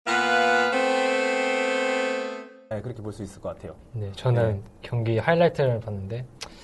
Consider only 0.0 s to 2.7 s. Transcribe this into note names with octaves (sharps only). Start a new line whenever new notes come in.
A#2 B3 B4 F5 F#5
A3 B3 C4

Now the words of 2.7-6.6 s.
예, 그렇게 볼 수 있을 것 같아요. 네, 저는 경기 하이라이트를 봤는데